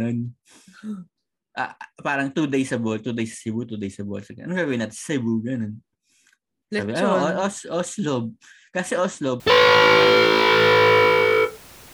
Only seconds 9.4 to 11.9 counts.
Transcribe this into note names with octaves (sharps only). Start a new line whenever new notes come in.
A4 B4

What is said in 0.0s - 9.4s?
nun? Ah, parang two days sa Bohol, two days sa Cebu, two days sa Bohol. Anong gagawin natin sa Cebu? Ganun. Sabi, Lechon. ano, Os, Oslob. Kasi Oslob,